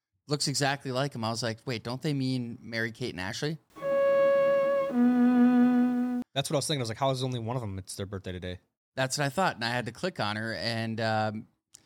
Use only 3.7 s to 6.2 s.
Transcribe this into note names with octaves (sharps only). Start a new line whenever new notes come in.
C#5
B3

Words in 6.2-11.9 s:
That's what I was thinking. I was like, how is only one of them? It's their birthday today. That's what I thought, and I had to click on her, and um,